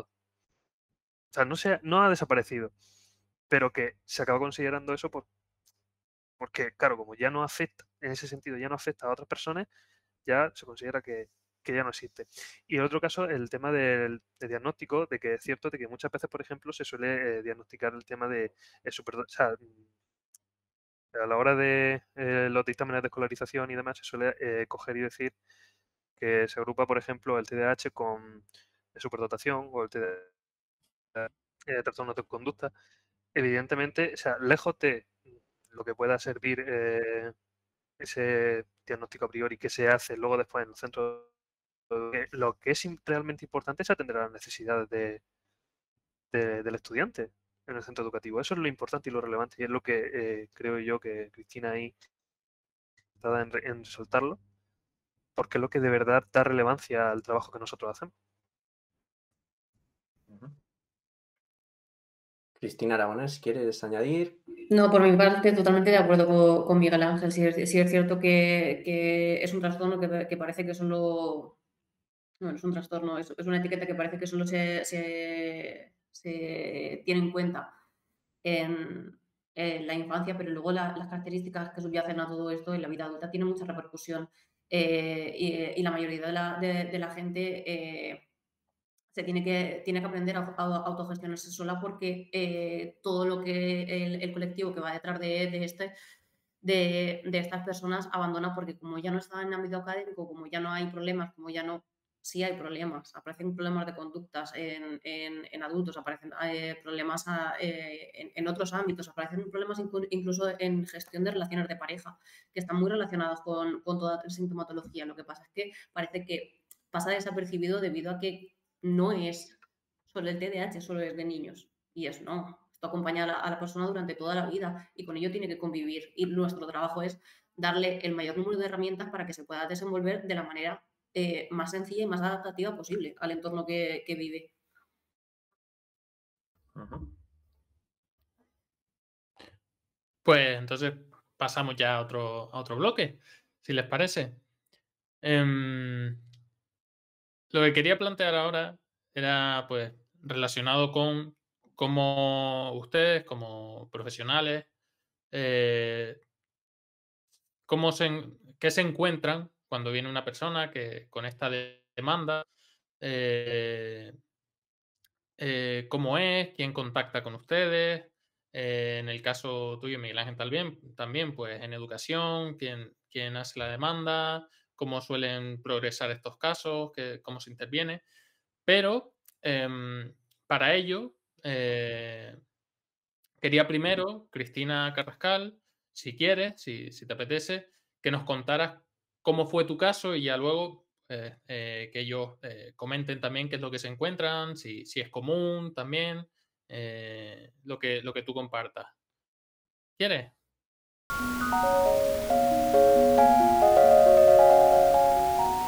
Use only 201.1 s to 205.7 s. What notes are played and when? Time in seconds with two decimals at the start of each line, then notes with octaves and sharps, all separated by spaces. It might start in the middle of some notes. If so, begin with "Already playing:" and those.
Already playing: C#6 F6
201.20 B3
201.41 A#3 D#6 F#6
201.52 F#5 A#5
201.63 C#4 C#5
201.74 C#5
201.85 G#4 D#5
202.07 A#3
202.30 B3 C#5 F5
202.51 D#4
202.74 G#4 C#5 F5
202.96 B3
203.18 A#3 F5 G#5
203.40 F4
203.62 G#4 D#5 F#5
203.76 C#5 F5
203.84 A#3
203.91 D#5
204.06 F#4 C#5
204.17 D#5
204.28 F#4 C#5 F5
204.39 F5 G#5
204.50 C#4 D#5 F#5
204.72 C#4 C#5 F5
204.94 F#4 F5 G#5
205.16 F#4
205.38 B3 F#5 A#5